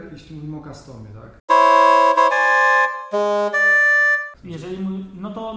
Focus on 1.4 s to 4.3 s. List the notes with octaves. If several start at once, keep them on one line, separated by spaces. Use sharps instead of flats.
E4 C5 C#5
E4 C5 C#5
C5 D5 G#5
G#3
D5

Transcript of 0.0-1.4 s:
jeśli mówimy o customie, tak?